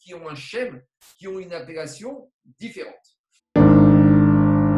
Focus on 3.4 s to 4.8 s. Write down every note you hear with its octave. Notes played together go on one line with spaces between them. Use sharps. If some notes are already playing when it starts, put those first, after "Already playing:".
G#1 G#2 D#3 D4
D#3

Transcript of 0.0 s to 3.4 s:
qui ont un shem, qui ont une appellation différente.